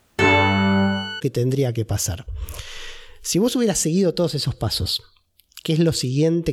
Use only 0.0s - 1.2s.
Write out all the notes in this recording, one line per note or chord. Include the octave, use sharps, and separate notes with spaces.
G2 A4 F#6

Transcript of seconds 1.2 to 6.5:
que tendría que pasar. Si vos hubieras seguido todos esos pasos, ¿qué es lo siguiente